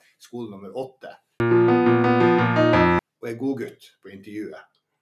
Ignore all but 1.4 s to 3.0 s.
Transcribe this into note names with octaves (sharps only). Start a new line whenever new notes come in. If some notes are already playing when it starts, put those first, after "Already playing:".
Already playing: A#2
F3
B3
A#2
B3
F3
A#2
D#4
F2